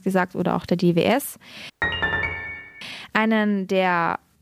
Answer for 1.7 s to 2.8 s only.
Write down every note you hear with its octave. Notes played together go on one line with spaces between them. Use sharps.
A#6
F7
A6
A6
C#7